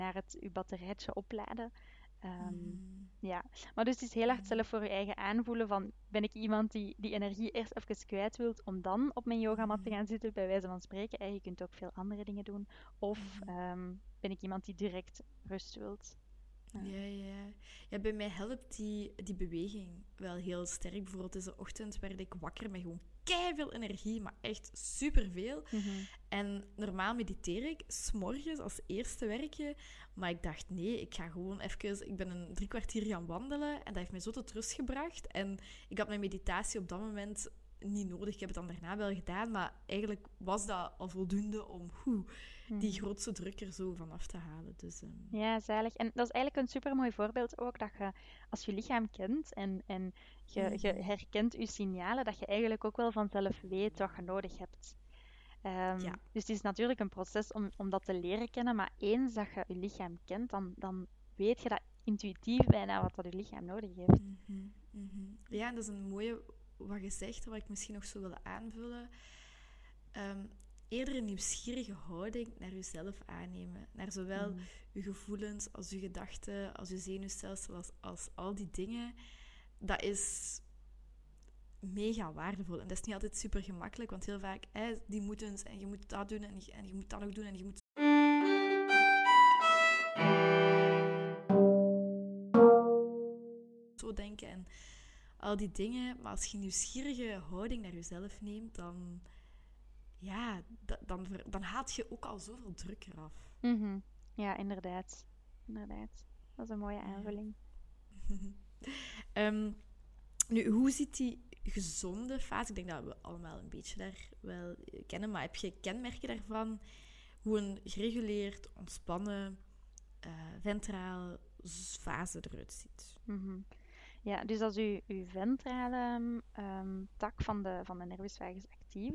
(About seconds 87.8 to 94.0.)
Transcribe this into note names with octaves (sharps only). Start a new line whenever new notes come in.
D4
G4
G5
B5
E5
E3 G3
G3
A#3